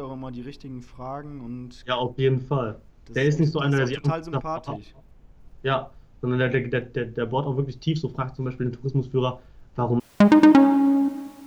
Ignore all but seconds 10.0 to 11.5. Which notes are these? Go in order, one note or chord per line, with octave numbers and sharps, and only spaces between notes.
G#3
D#4
D#4
C#4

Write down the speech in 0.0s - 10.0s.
auch immer die richtigen Fragen und Ja, auf jeden Fall. der ist nicht so einer, der ist sich total sympathisch. Ja, sondern der, der, der, der bohrt auch wirklich tief, so fragt zum Beispiel den Tourismusführer, warum